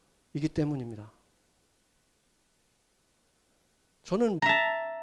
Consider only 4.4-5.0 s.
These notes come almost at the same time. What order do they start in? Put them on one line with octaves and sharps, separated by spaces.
A#5 E5 A5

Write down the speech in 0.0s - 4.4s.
이기 때문입니다. 저는